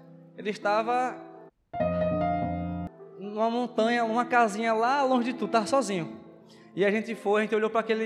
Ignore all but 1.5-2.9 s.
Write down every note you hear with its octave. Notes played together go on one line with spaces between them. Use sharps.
F5
F2 D#5
D#5
D3
F5
F2